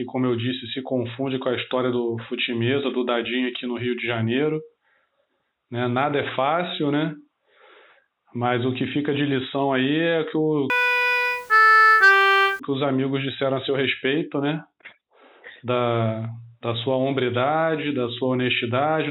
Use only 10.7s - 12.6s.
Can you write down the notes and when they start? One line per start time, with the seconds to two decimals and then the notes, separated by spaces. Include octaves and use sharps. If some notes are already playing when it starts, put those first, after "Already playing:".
Already playing: B4
11.51 A4
12.02 G4